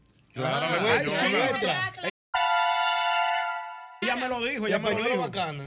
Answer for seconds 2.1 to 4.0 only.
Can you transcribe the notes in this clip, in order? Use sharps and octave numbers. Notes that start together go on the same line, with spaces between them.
F5 F#5 A5 B5 F6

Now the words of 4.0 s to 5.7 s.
Ella me lo dijo, La ella me lo dijo. bacana.